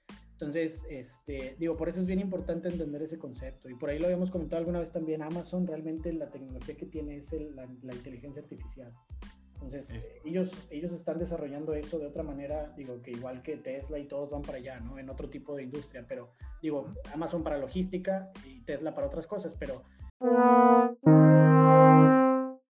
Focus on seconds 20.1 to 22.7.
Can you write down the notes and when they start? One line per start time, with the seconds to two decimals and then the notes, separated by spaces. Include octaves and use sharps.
20.23 A#3 B3
21.06 D#3 C4